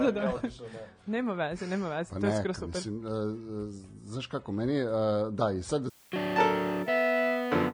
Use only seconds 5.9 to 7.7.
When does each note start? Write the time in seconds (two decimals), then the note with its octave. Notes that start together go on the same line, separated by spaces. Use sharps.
6.13 F#3 D4
6.36 A4 A#4 A5
6.88 B3 E5
7.51 F#2 D3 F3